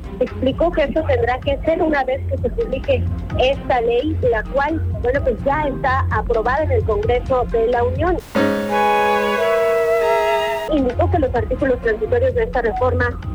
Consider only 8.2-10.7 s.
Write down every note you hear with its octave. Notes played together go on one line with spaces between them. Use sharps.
G#2 C#4 D#4
G#3 B4 C#5 G#5
A#4 E5
G#4 A#5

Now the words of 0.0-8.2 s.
explicó que eso tendrá que ser una vez que se publique esta ley, la cual, bueno, pues ya está aprobada en el Congreso de la Unión.